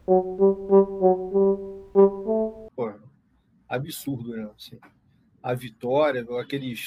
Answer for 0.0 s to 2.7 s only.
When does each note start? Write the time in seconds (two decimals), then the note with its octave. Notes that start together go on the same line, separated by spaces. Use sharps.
0.08 F#3
0.39 G3
0.70 G3
1.02 F#3
1.33 G3
1.95 G3
2.27 A3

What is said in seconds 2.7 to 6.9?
pô, absurdo, né? Assim, a vitória, aqueles,